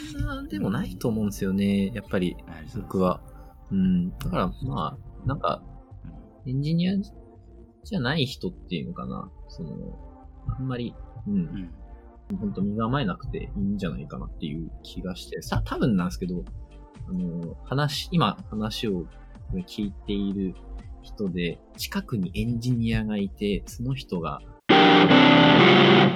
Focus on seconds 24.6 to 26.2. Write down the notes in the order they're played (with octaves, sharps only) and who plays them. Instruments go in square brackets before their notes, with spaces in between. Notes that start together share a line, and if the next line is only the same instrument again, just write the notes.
[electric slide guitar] E2 F#3 D4 G4 A#4 G5
E2 C3 D4
A2 C#3 F#3 G3 F4 F#4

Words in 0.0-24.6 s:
んなでもないと思うんですよね。やっぱり僕は。うん。だからまあ、なんかエンジニアじゃない人っていうのかな。その、あんまり、う。うんん。本当身構えなくていいんじゃないかなっていう気がして、さ、多分なんですけど、あの、話、今話を聞いている人で、近くにエンジニアがいて、その人が